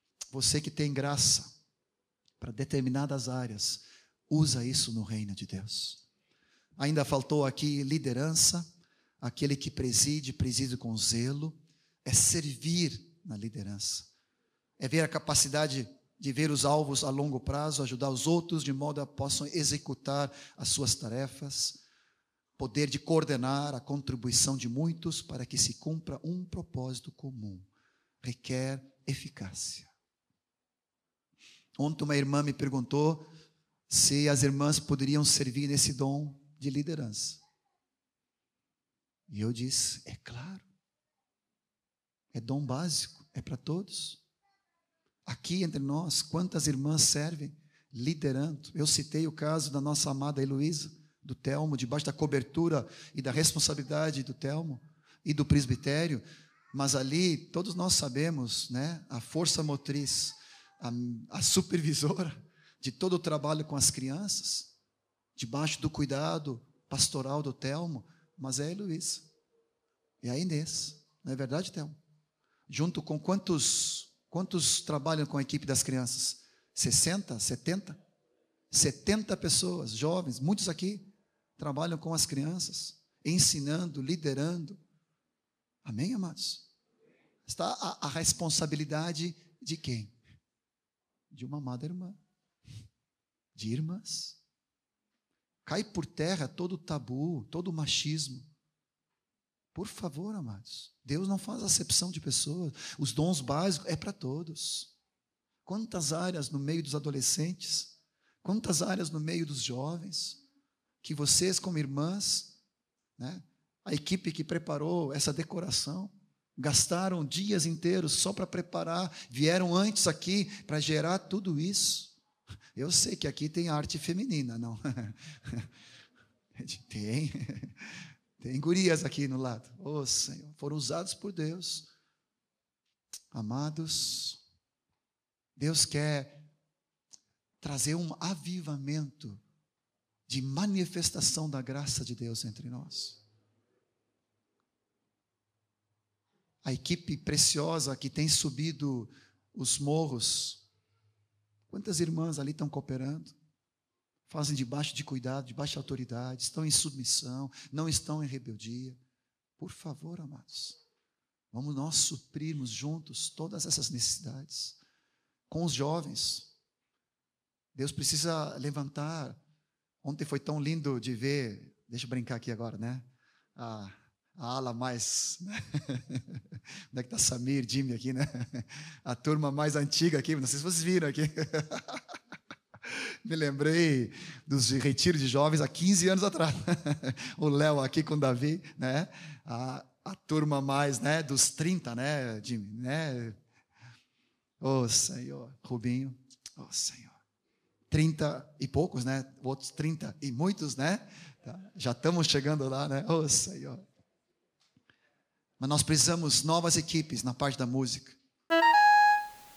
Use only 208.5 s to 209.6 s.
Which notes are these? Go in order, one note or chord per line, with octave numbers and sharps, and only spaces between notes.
E4
A#5
G#5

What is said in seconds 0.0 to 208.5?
Você que tem graça para determinadas áreas, usa isso no reino de Deus. Ainda faltou aqui liderança, aquele que preside, preside com zelo, é servir na liderança, é ver a capacidade de ver os alvos a longo prazo, ajudar os outros de modo a possam executar as suas tarefas, poder de coordenar a contribuição de muitos para que se cumpra um propósito comum, requer eficácia. Ontem uma irmã me perguntou se as irmãs poderiam servir nesse dom de liderança. E eu disse: é claro, é dom básico, é para todos. Aqui entre nós, quantas irmãs servem liderando? Eu citei o caso da nossa amada Heloísa, do Telmo, debaixo da cobertura e da responsabilidade do Telmo e do presbitério, mas ali todos nós sabemos, né, a força motriz, a, a supervisora de todo o trabalho com as crianças, debaixo do cuidado pastoral do Telmo, mas é a Heloísa. E a Inês, não é verdade, Telmo? Junto com quantos Quantos trabalham com a equipe das crianças? 60, 70? 70 pessoas, jovens, muitos aqui, trabalham com as crianças, ensinando, liderando. Amém, amados? Está a, a responsabilidade de quem? De uma amada irmã, de irmãs. Cai por terra todo o tabu, todo o machismo. Por favor, amados. Deus não faz acepção de pessoas. Os dons básicos é para todos. Quantas áreas no meio dos adolescentes, quantas áreas no meio dos jovens, que vocês, como irmãs, né, a equipe que preparou essa decoração, gastaram dias inteiros só para preparar, vieram antes aqui para gerar tudo isso. Eu sei que aqui tem arte feminina, não? tem. Tem gurias aqui no lado. Oh, Senhor, foram usados por Deus. Amados, Deus quer trazer um avivamento de manifestação da graça de Deus entre nós. A equipe preciosa que tem subido os morros Quantas irmãs ali estão cooperando? Fazem debaixo de cuidado, debaixo de autoridade, estão em submissão, não estão em rebeldia. Por favor, amados, vamos nós suprirmos juntos todas essas necessidades. Com os jovens, Deus precisa levantar. Ontem foi tão lindo de ver, deixa eu brincar aqui agora, né? A, a ala mais. Né? Onde é que está Samir, Jimmy aqui, né? A turma mais antiga aqui, não sei se vocês viram aqui. Me lembrei dos retiros de jovens há 15 anos atrás. o Léo aqui com o Davi, né? A, a turma mais, né, dos 30, né, Jimmy, né? Oh, Senhor, Rubinho, oh, Senhor. 30 e poucos, né? Outros 30 e muitos, né? Tá, já estamos chegando lá, né? Oh, Senhor. Mas nós precisamos novas equipes na parte da música.